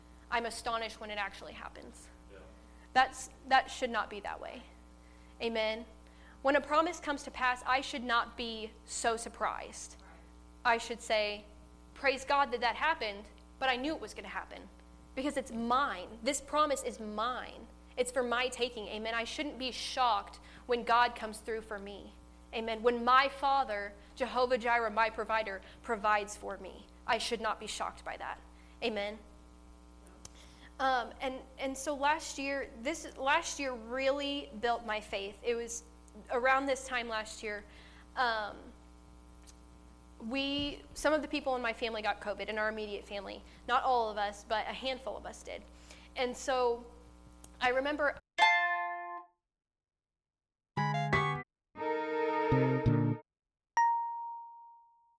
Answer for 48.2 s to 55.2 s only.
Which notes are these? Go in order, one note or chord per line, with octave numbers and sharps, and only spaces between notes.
F4 A5
D3 G#3 G#5 B5 G#6
F5
B3 G4 C#6 B6
D#4 A4 A#4
C3
A#2 D3
A#5